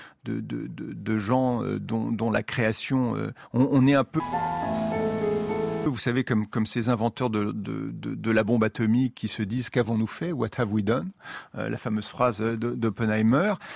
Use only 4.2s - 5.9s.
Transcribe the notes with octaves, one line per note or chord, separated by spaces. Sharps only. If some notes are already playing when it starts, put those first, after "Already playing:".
Already playing: E2 B2 A3 G#5 B5
E2 F5 A5
A1 E5 G#5
G#2 A4
A1 G#4
E3 A4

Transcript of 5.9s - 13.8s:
vous savez, comme comme ces inventeurs de de, de, la bombe atomique qui se disent qu'avons-nous fait, what have we done, la fameuse phrase d'Oppenheimer.